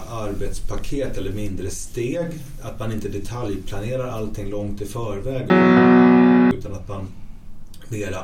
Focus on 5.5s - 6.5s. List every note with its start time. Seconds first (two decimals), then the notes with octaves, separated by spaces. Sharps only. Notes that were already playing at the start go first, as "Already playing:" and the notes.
Already playing: E2 F#3
5.60 B2
5.77 B2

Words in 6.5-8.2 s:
utan att man mera